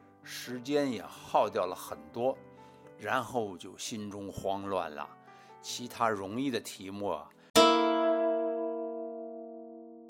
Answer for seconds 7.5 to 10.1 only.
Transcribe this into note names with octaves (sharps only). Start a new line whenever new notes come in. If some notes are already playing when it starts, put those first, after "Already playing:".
A#3 E4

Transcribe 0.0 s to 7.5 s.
时间也耗掉了很多，然后就心中慌乱了。其他容易的题目啊，